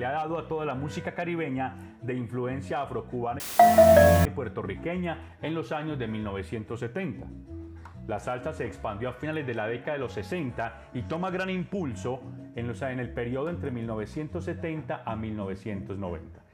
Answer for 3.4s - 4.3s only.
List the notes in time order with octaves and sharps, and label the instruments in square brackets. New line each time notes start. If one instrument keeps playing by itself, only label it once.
[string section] F2 E3 A3 [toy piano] F5
[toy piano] E5
D5